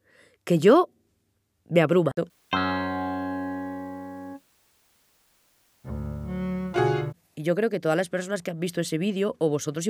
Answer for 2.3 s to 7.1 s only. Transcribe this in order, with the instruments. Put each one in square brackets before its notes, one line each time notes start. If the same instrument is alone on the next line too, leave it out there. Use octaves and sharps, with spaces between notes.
[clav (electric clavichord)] F#2 [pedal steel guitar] C#4 C5
[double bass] D2 G#2
F#3
[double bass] B2 D3 [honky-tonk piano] F4 F#4 G#4